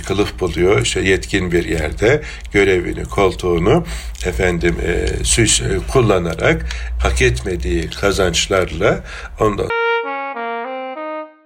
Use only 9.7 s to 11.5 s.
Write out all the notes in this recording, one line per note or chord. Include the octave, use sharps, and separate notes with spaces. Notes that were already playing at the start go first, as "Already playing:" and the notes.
Already playing: A#4
C#4
A#3
C4
D#4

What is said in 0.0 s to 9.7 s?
kılıf buluyor. İşte yetkin bir yerde görevini, koltuğunu efendim e, süs, e, kullanarak hak etmediği kazançlarla ondan